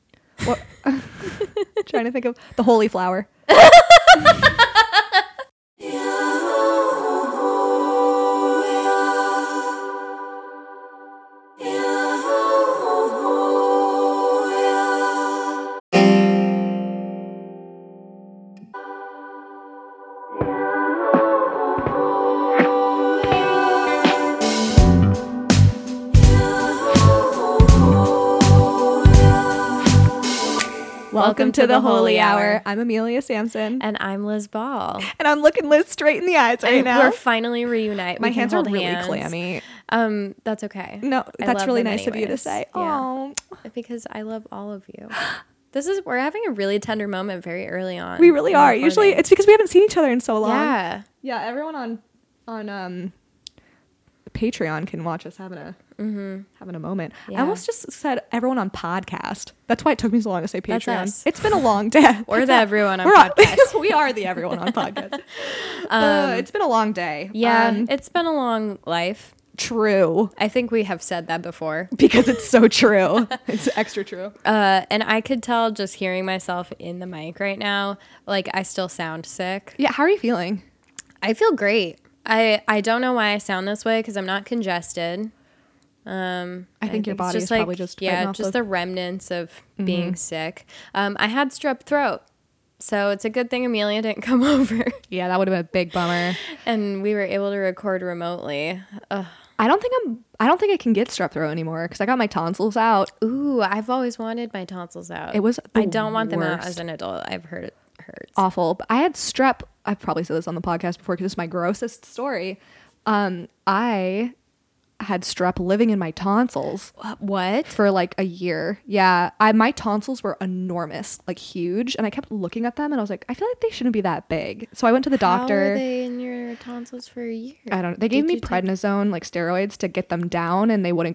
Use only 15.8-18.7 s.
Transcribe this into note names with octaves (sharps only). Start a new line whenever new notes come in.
F3 G3 A#3 C4